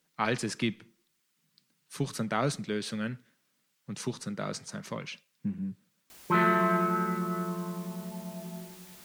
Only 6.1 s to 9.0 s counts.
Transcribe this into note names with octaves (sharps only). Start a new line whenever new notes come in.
F3 F#3 A3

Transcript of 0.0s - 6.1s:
als es gibt 15.000 Lösungen und 15.000 sind falsch.